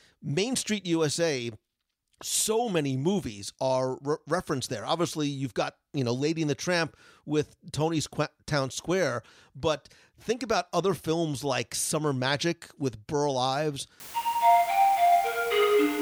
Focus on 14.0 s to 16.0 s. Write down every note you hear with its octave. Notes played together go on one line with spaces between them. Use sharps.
A#5
F5
G5
F5
A#4
G#4
D4